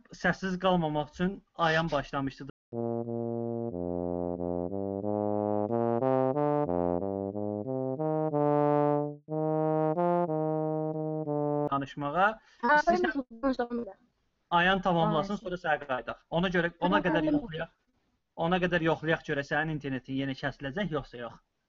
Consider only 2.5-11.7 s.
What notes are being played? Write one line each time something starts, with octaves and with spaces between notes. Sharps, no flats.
A#2
A#2
F2
F2
G2
G#2
A#2
C3
D3
F2
G2
G#2
C3
D#3
D3
D#3
F3
D#3
D#3
D3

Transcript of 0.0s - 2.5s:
səssiz qalmamaq üçün Ayan başlamışdı